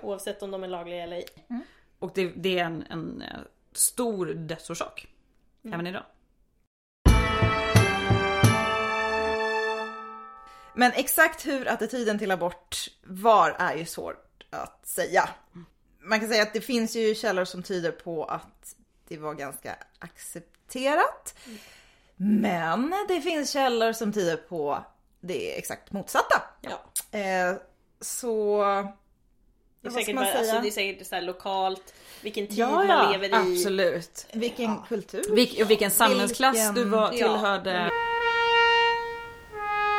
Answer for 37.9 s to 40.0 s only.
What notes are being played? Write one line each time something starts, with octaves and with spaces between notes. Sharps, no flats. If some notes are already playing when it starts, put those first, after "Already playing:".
Already playing: A#4
A#4
G#4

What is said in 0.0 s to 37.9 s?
Oavsett om de är lagliga eller ej. Och det, det är en, en eh, stor dödsorsak. Även idag. Men exakt hur attityden till abort var är ju svårt att säga. Man kan säga att det finns ju källor som tyder på att det var ganska accepterat. Men det finns källor som tyder på det exakt motsatta. Ja. Eh, så... Det är säkert, man bara, säga? alltså, det är säkert så här lokalt, vilken tid Ja, man ja, lever i. Absolut. Vilken kultur. Vilk, och vilken samhällsklass Vilken- du var, Ja, tillhörde.